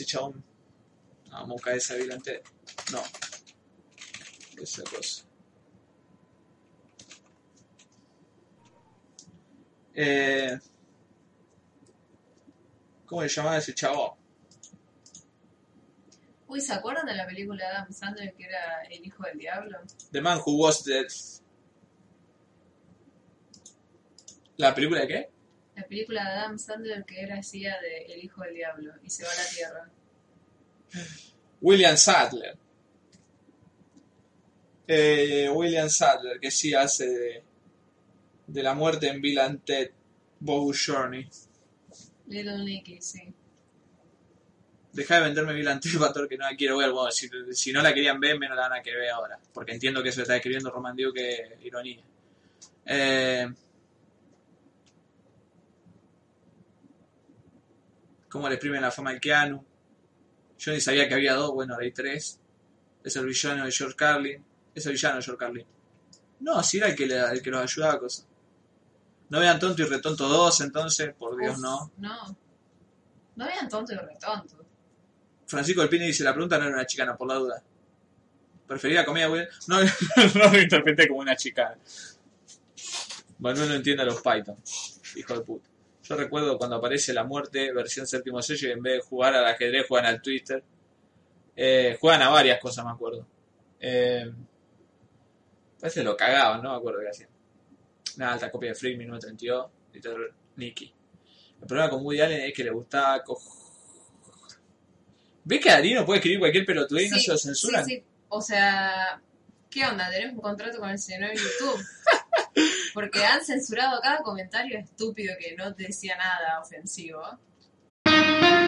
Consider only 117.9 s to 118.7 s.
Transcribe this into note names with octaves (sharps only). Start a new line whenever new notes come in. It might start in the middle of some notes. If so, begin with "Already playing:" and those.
D#4
F4